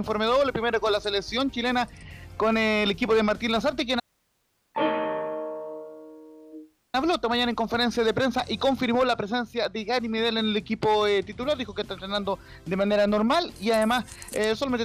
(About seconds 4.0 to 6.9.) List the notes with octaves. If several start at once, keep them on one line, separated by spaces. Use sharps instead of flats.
D#4 A#4 C#5 A5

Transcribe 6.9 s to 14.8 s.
habló esta mañana en conferencia de prensa y confirmó la presencia de Gary Medel en el equipo eh, titular. Dijo que está entrenando de manera normal y además eh, solamente